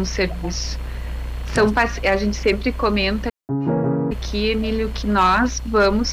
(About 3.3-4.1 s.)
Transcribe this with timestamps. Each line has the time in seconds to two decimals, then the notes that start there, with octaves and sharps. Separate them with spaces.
3.49 C#3
3.66 E3 A#3 C#4
3.84 C#3